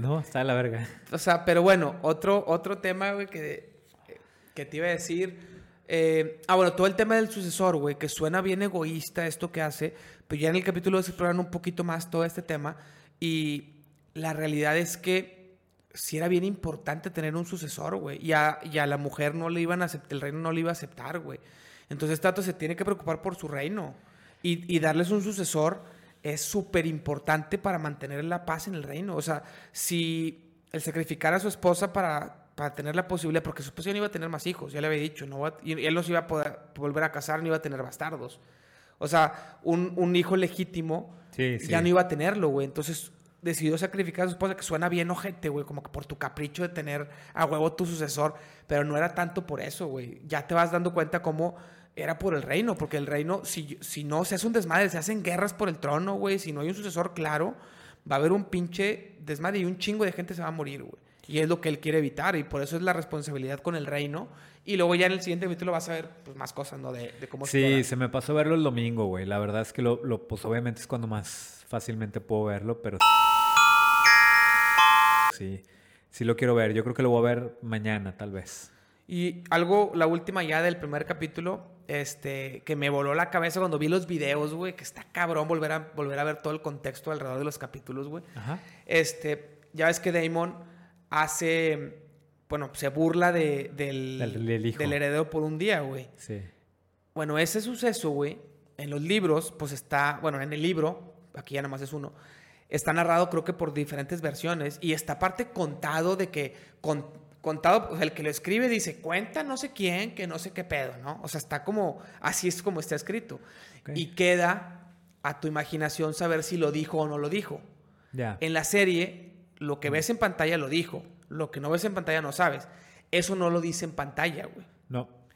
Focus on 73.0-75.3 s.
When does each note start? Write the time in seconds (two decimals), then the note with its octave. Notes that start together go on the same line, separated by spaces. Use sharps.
73.01 A5 A#5 E6 F#7
73.57 D6 F6 D#7
74.04 G#6 A#6 C7 D7
74.34 A#6
74.78 A5 C6 D6